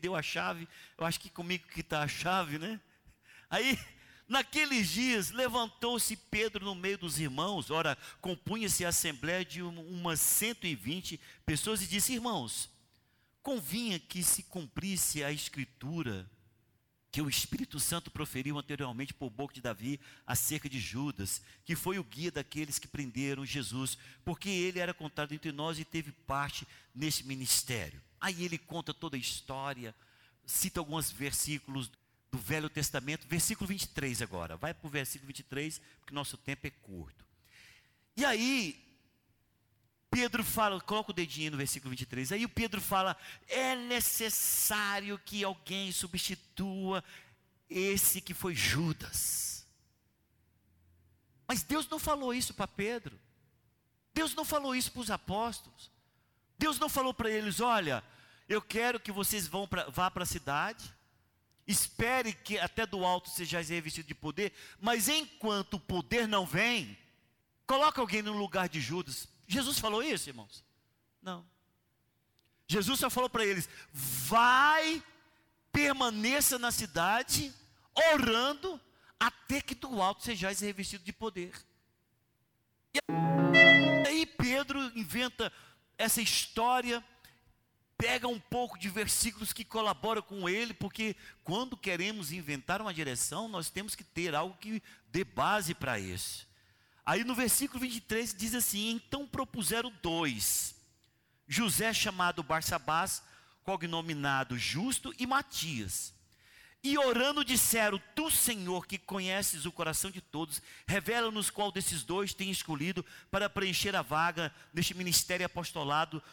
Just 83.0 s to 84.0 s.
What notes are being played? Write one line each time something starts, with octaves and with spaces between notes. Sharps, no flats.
E3
C#3
F3
C#3 E5
C#3
D#4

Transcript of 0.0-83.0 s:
deu a chave. Eu acho que comigo que está a chave, né? Aí, naqueles dias, levantou-se Pedro no meio dos irmãos. Ora, compunha-se a assembleia de umas 120 pessoas e disse: Irmãos, convinha que se cumprisse a escritura que o Espírito Santo proferiu anteriormente por boca de Davi acerca de Judas, que foi o guia daqueles que prenderam Jesus, porque ele era contado entre nós e teve parte nesse ministério. Aí ele conta toda a história, cita alguns versículos do Velho Testamento, versículo 23 agora, vai para o versículo 23, porque nosso tempo é curto. E aí, Pedro fala, coloca o dedinho no versículo 23. Aí o Pedro fala: é necessário que alguém substitua esse que foi Judas. Mas Deus não falou isso para Pedro. Deus não falou isso para os apóstolos. Deus não falou para eles: olha, eu quero que vocês vão pra, vá para a cidade, espere que até do alto sejais revestido de poder, mas enquanto o poder não vem, coloca alguém no lugar de Judas Jesus falou isso, irmãos? Não. Jesus só falou para eles: vai, permaneça na cidade, orando, até que do alto sejais revestido de poder. E